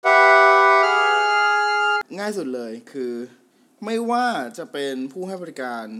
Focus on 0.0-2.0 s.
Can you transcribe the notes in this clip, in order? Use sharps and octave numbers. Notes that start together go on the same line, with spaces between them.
G4 B4 E5 F#5
G#4 F6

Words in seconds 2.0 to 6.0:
ง่ายสุดเลยคือไม่ว่าจะเป็นผู้ให้บริการ